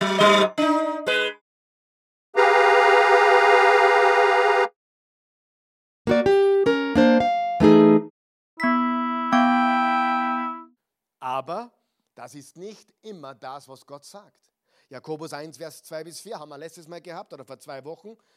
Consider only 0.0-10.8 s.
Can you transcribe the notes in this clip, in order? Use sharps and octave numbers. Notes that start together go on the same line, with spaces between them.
F#3
G#2 F#3 D#5
D4 D#4
G#3 B4
G4 G#4 B4 F5 A#5
A#3 F#4 D5
G4
C#4 A#4
A#3 D4 C5
F5
E3 A3 D#4 G#4
B3 E4 B6
B3 F5 G5 D6